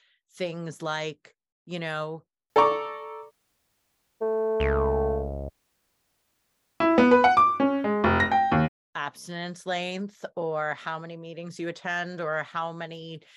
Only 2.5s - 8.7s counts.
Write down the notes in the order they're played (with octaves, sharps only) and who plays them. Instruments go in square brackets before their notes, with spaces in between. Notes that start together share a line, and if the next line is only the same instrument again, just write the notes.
[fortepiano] A4 D5 A#5 C#6 D6
[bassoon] A3
[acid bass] C#2
[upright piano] E4
B3
B4
F#5
D6
C#4
G#3
F1
A#6
G5
D#2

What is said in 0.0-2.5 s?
things like, you know,